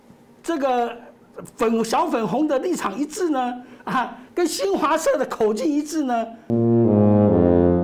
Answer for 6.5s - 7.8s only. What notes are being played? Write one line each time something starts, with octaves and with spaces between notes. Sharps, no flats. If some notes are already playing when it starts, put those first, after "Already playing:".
Already playing: A#2
G#2
F2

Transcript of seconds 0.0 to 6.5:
这个粉小粉红的立场一致呢？啊，跟新华社的口径一致呢？